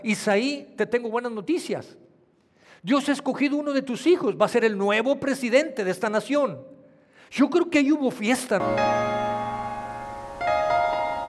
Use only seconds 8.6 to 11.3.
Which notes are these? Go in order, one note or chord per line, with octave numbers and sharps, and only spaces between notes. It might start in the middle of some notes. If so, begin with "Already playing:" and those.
Already playing: A#2 G#3 D#4 C#5 F5
D#5 G#5
F5
D#5 G#5
F5 A#5
F5 A#5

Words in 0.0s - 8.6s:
Isaí, te tengo buenas noticias. Dios ha escogido uno de tus hijos, va a ser el nuevo presidente de esta nación. Yo creo que ahí hubo fiesta,